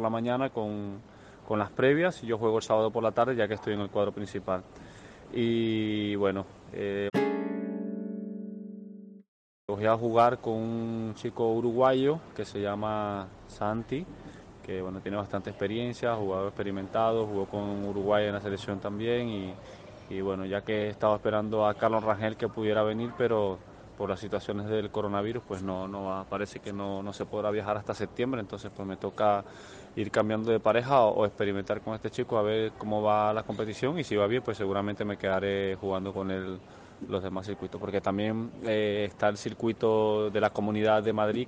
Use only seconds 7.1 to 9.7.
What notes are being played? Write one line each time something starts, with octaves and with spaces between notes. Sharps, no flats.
G3 A3 C#4 D4 G#4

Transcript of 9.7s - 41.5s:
voy a jugar con un chico uruguayo que se llama Santi, que bueno, tiene bastante experiencia, jugador experimentado, jugó con Uruguay en la selección también y, y bueno, ya que estaba esperando a Carlos Rangel que pudiera venir, pero por las situaciones del coronavirus, pues no, no parece que no, no, se podrá viajar hasta septiembre, entonces pues me toca ir cambiando de pareja o, experimentar con este chico a ver cómo va la competición y si va bien, pues seguramente me quedaré jugando con él los demás circuitos, porque también eh, está el circuito de la Comunidad de Madrid